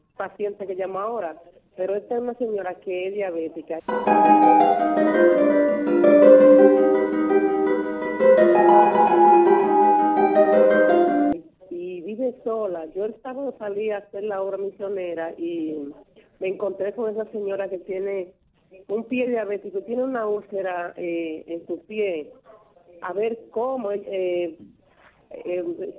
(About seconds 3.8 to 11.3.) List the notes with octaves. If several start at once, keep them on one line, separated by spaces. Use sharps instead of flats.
B4 B5
D#4 G#5
D#4 G#5
B4 G5
B4 F5
D#4
D#4 D#5
B4
F4 C5
D4
D5
B4
D4
F4 B4
D4 D5
B4 C5
D4 C5
G4
D#4
B4
D#4
G4
D#4
B4
D#4
B4
B4 C5
F4 D#5
F4 G#5
B5
B4
G#5
B4 B5
F4 G#5
B5
F4
G#5
G4 B5
D#4 G#5
B4
D#4
G4 G5
D#4 D#5
B4 C5
D#4 C5
F4 F5
D4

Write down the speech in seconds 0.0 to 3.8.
paciente que llama ahora pero esta es una señora que es diabética